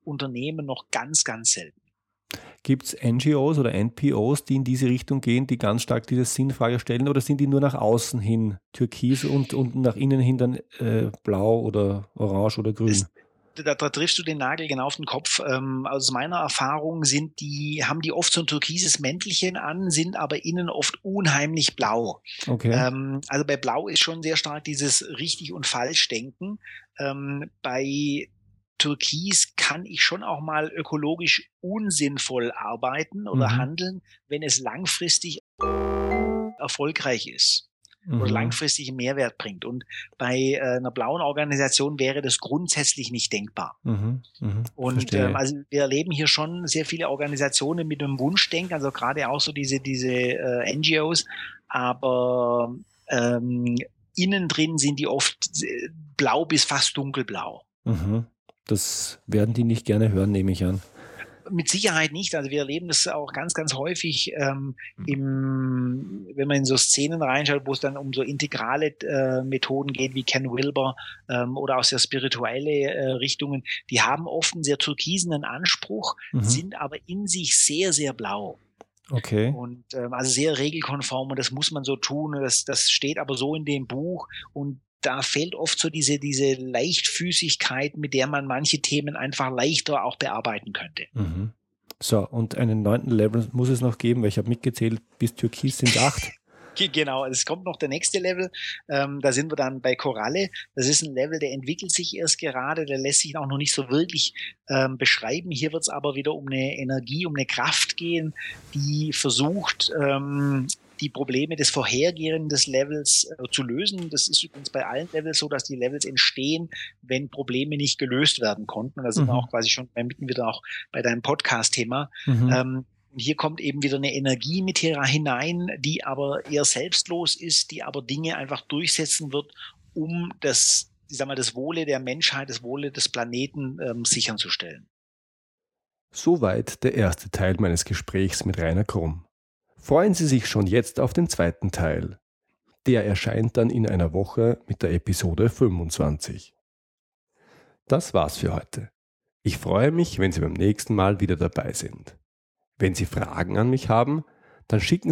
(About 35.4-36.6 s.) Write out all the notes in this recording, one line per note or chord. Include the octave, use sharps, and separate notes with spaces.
C#2 G4 A#4 D6
A3 F#5